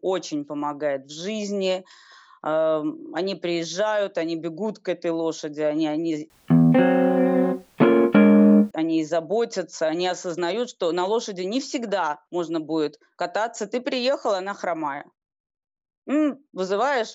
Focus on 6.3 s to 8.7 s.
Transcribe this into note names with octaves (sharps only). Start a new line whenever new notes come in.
E2
F#3 C4
A3 A#3 C#4 F4 A4 A#4
G#3 D4 A#4 C#5 D#5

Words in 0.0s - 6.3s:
очень помогает в жизни, они приезжают, они бегут к этой лошади, они, они,